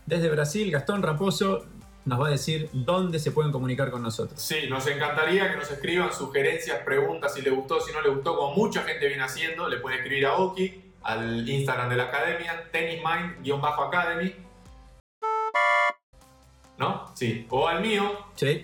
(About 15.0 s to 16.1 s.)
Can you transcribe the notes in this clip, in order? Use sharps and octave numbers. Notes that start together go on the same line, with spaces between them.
A4
D5 F5 B5 C#6